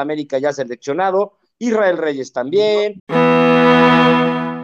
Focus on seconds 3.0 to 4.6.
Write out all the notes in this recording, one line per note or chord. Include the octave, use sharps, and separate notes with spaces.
E3 B3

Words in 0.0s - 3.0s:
América ya seleccionado, Israel Reyes también.